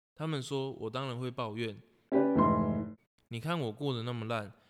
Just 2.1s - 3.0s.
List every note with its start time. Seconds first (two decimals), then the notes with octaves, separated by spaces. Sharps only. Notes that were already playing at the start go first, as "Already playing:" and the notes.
2.12 C#4 G4 B4 D5
2.35 F1 G#2 E3 E4 C6